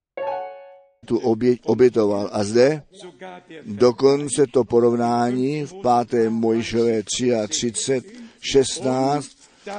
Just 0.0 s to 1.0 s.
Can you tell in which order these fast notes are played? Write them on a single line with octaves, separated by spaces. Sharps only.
C#5 A5 G#5 F#5